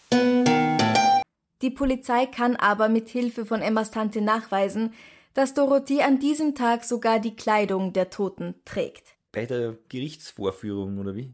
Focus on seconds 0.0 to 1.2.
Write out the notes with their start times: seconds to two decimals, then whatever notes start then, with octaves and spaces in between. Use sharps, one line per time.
0.12 B3
0.46 D#3
0.79 A2
0.95 G5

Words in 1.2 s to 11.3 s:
Die Polizei kann aber mit Hilfe von Emmas Tante nachweisen, dass Dorothee an diesem Tag sogar die Kleidung der Toten trägt. Bei der Gerichtsvorführung, oder wie?